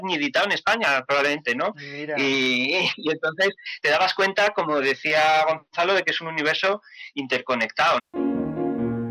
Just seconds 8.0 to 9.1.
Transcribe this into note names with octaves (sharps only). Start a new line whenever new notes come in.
A#3 C#4 F4
D#3
A#3 C#4 F4
A#2